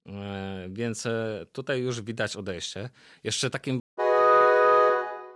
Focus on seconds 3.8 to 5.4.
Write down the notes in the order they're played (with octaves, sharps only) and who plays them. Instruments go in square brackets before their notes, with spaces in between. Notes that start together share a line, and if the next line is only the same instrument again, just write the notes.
[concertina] F#4 G#4 B4 D#5